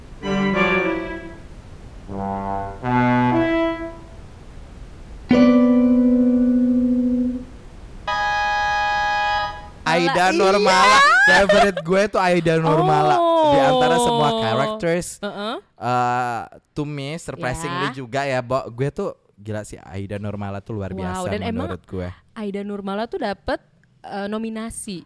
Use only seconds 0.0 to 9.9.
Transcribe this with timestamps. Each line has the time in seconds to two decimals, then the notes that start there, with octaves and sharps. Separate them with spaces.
0.22 D3 G3 B5
0.53 F3 F#3 C#5 D5
0.82 E4
2.09 G2
2.83 B2
3.31 E4
5.31 B3 C4 B4 D5
8.08 D#5 G#5 B5